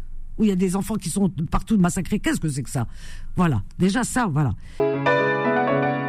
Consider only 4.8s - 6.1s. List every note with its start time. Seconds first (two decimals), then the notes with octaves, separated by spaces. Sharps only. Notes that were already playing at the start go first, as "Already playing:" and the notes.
Already playing: C#3 E4 G#4
4.94 C#3
5.06 B4 D5
5.19 G#3
5.44 B3 E5
5.56 F#5
5.67 C#5 E5
5.70 C#3
5.82 D5 F#5